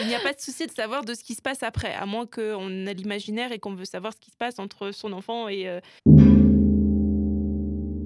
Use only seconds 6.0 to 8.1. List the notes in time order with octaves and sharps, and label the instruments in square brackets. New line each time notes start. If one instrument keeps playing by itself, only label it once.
[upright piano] D#2 D3 G#3 C4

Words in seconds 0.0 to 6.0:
Il n'y a pas de souci de savoir de ce qui se passe après, à moins qu'on ait l'imaginaire et qu'on veut savoir ce qui se passe entre son enfant et, euh,